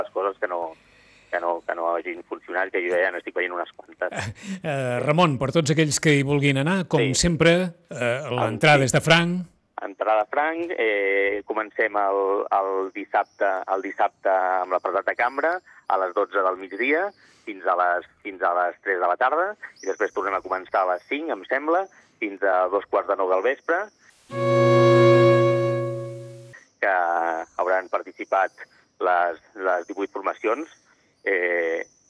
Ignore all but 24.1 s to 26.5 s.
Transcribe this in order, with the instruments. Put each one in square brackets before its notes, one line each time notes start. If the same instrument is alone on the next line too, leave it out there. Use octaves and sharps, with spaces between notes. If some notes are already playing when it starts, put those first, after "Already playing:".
[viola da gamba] B2 F4 C#5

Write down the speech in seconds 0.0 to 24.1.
les coses que no, que no, que no hagin funcionat, que jo ja n'estic veient unes quantes. Eh, Ramon, per tots aquells que hi vulguin anar, com Sí. sempre, eh, l'entrada sí. és de franc, entrada franc, eh, comencem el, el, dissabte, el dissabte amb la pretat de cambra a les 12 del migdia fins a, les, fins a les 3 de la tarda i després tornem a començar a les 5, em sembla, fins a dos quarts de nou del vespre,